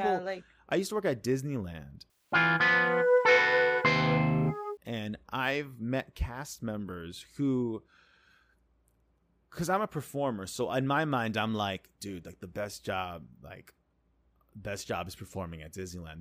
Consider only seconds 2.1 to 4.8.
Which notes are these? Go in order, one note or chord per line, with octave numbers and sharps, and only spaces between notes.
E3 F4
F3 B3 B4
F#4 A4
D#2 C3 C5
G#4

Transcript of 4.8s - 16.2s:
and I've met cast members who because I'm a performer, so in my mind, I'm like, dude, like the best job, like best job is performing at Disneyland.